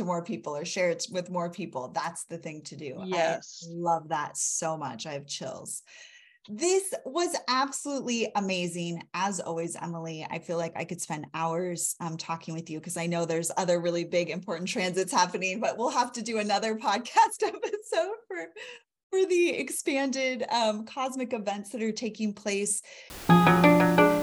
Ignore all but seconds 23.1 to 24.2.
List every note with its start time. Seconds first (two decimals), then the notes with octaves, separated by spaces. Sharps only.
23.29 F3 G#4
23.46 F3 F#3
23.64 D4
23.80 F#3
23.97 G#3 D4